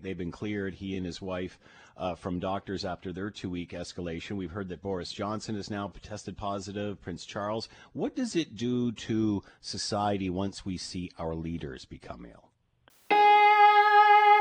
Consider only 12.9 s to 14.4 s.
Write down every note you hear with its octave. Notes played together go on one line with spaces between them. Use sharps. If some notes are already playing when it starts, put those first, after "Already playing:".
G#4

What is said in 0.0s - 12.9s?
they've been cleared, he and his wife, uh, from doctors after their two week escalation. We've heard that Boris Johnson is now tested positive, Prince Charles. What does it do to society once we see our leaders become ill?